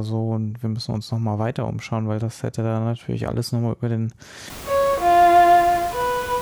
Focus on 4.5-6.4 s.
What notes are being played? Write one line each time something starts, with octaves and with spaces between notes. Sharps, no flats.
C#5
F4
B4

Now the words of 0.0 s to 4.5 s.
so und wir müssen uns nochmal weiter umschauen, weil das hätte dann natürlich alles nochmal über den